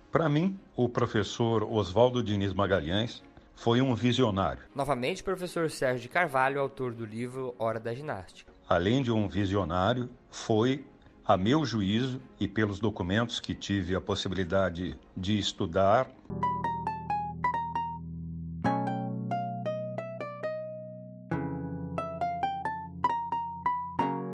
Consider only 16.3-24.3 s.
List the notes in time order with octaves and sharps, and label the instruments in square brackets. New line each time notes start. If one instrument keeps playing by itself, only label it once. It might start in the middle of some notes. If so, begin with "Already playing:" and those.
Already playing: [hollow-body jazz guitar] E2 B2 G3
B5
A#5
A5
G#5
B5
A#5
A#5
B2 F#3 A3 C#4 G#5
G5
F5
D#5
E5
D5
D#5
F2 C#3 E3
E5
F5
G5
A5
B5
A#5
A#5
B5
C#3 F#3 A#3 C#4 A#5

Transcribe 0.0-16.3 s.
Para mim, o professor Oswaldo Diniz Magalhães foi um visionário. Novamente, professor Sérgio de Carvalho, autor do livro Hora da Ginástica. Além de um visionário, foi, a meu juízo e pelos documentos que tive a possibilidade de estudar